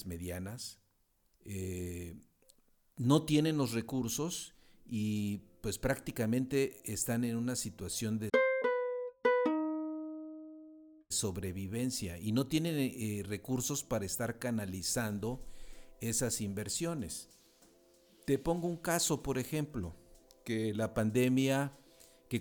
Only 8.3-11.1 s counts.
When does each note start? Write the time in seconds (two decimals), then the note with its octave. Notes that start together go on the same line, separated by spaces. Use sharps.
8.34 C5
8.64 B4
9.25 B4
9.46 D#4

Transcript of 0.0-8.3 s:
medianas, eh, no tienen los recursos y pues prácticamente están en una situación de